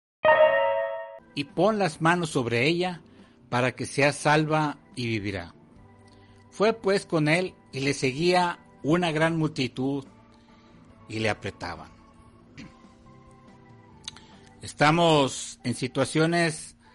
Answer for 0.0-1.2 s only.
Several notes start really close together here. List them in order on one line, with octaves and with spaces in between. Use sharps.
D#5 A#5 C#5 E5